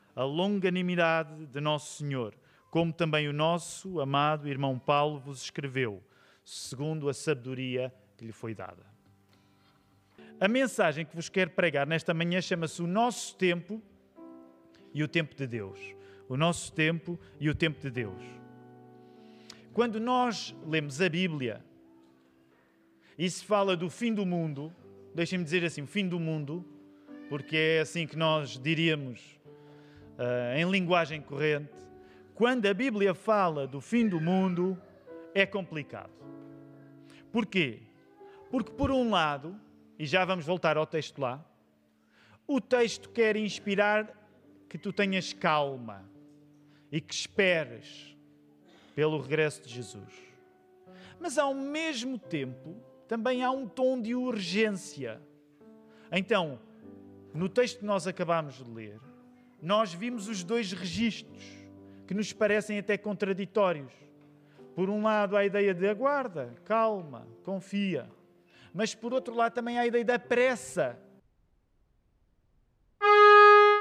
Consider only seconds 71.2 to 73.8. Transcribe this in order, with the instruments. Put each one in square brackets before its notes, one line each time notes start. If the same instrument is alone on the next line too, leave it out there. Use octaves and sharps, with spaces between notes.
[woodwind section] G#4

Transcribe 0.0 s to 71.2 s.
a longanimidade de nosso Senhor, como também o nosso amado irmão Paulo vos escreveu, segundo a sabedoria que lhe foi dada. A mensagem que vos quero pregar nesta manhã chama-se O Nosso Tempo e o Tempo de Deus. O nosso tempo e o tempo de Deus. Quando nós lemos a Bíblia e se fala do fim do mundo, deixem-me dizer assim, o fim do mundo, porque é assim que nós diríamos uh, em linguagem corrente. Quando a Bíblia fala do fim do mundo, é complicado. Porquê? Porque, por um lado, e já vamos voltar ao texto lá, o texto quer inspirar que tu tenhas calma e que esperes pelo regresso de Jesus. Mas ao mesmo tempo, também há um tom de urgência. Então, no texto que nós acabamos de ler, nós vimos os dois registros que nos parecem até contraditórios. Por um lado, a ideia de aguarda, calma, confia. Mas por outro lado, também a ideia da pressa,